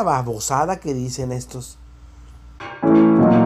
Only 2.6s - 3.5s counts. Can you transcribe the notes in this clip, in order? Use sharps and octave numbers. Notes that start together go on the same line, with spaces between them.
E3 A3 C#4 E4
A#2 F#3 A#3 D#4